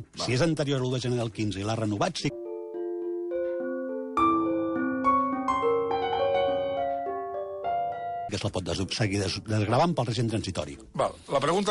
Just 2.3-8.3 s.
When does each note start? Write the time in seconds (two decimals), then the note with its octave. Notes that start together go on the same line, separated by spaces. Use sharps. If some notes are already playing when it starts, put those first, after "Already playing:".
Already playing: F4 D5
2.45 A4
2.74 F4
3.02 F4
3.31 C5
3.60 C4
3.89 A4
4.17 E4 D6
4.46 C5
4.76 C4
5.04 C#5 C#6
5.33 C#4
5.48 C6
5.62 A#4
5.90 F#4 G5
6.02 F#5
6.13 G5
6.20 C#5
6.34 F#5
6.48 C#4
6.77 F5
7.06 G4
7.34 D5
7.63 B4 F5
7.92 F5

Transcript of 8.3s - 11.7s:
que es la pot des seguir des desgravant pel règim transitori. Val, la pregunta